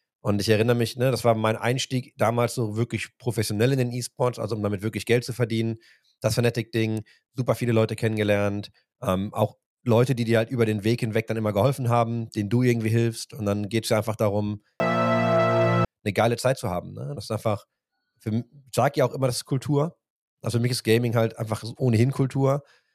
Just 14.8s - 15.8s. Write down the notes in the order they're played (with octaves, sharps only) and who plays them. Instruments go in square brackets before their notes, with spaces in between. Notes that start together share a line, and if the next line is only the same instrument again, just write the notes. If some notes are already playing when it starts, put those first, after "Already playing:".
Already playing: [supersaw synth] A#2 F3 E5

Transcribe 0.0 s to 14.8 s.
Und ich erinnere mich, ne, das war mein Einstieg damals so wirklich professionell in den E-Sports, also um damit wirklich Geld zu verdienen. Das Fanatic-Ding, super viele Leute kennengelernt, ähm, auch Leute, die dir halt über den Weg hinweg dann immer geholfen haben, denen du irgendwie hilfst. Und dann geht es ja einfach darum,